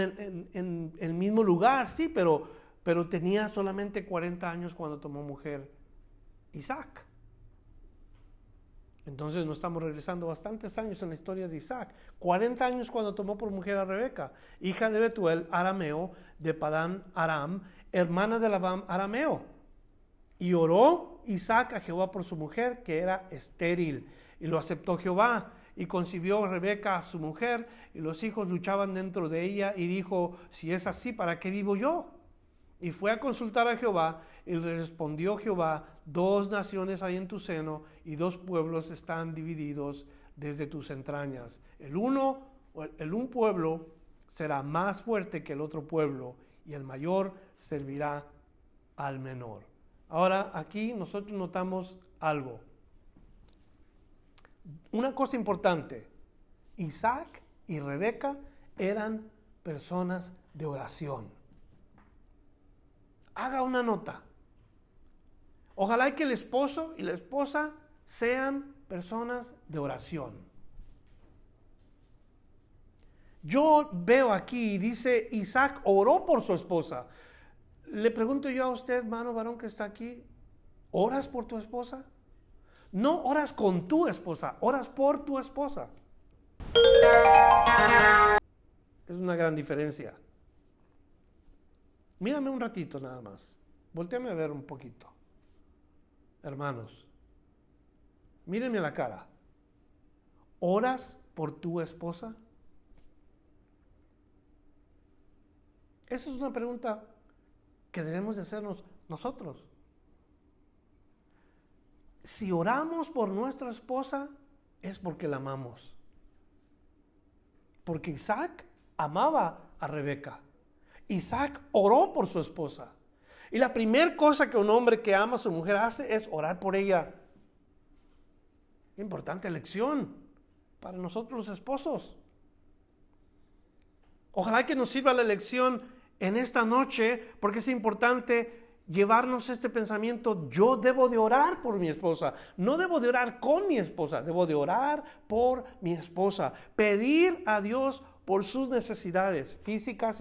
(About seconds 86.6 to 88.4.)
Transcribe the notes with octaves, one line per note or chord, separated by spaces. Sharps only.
A#4
C5
C#5
A#3 D#5
F5
G5
G#5
C6
A#3 C#6
G#3
A#3
G#3